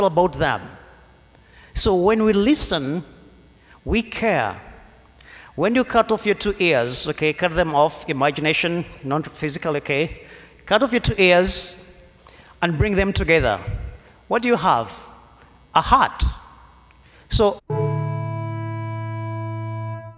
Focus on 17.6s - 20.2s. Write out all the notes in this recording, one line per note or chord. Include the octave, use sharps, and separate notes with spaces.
A2 D3 E4